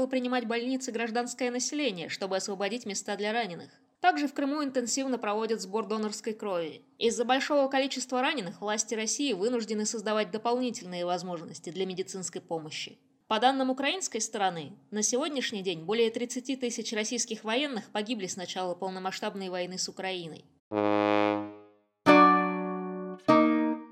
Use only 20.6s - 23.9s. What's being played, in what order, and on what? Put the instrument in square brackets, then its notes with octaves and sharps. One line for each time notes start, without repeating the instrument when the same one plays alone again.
[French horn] G#2
[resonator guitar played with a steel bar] F#3 D4 F#4 D5
A#3 D#4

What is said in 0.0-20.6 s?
принимать больницы гражданское население, чтобы освободить места для раненых. Также в Крыму интенсивно проводят сбор донорской крови. Из-за большого количества раненых власти России вынуждены создавать дополнительные возможности для медицинской помощи. По данным украинской стороны, на сегодняшний день более 30 тысяч российских военных погибли с начала полномасштабной войны с Украиной.